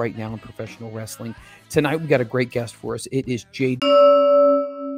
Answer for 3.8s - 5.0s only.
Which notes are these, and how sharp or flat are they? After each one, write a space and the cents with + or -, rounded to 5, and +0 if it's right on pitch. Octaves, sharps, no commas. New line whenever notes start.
C#4 -25 D5 -40 E6 +0